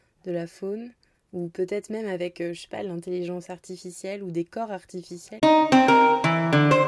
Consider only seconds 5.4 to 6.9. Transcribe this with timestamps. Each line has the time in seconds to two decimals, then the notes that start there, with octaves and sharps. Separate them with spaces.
5.43 D#4
5.72 C4
5.88 A#4
6.24 E3
6.53 D3
6.71 C5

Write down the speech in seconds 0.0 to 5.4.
de la faune? Ou peut-être même avec, euh, je sais pas, l'intelligence artificielle ou des corps artificiels?